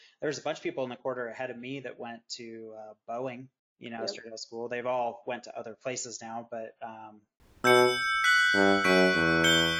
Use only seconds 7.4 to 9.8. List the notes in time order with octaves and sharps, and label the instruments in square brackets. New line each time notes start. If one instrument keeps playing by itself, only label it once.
[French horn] B2 [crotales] E6 G6 C#7
[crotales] F#6 B6 F#7
[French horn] G2
[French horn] F#2 [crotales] C#6 G6 B6 D7
[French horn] E2
[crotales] G6 C#7 G7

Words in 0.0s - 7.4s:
There was a bunch of people in the quarter ahead of me that went to uh, Boeing, you know, Yep. straight out of school. They've all went to other places now, but um,